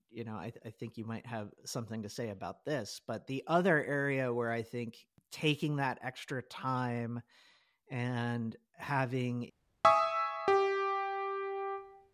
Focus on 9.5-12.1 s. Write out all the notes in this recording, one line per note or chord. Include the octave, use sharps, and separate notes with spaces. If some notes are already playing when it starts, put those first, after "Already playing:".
E5 G#5 C#6 D#6 E6
G4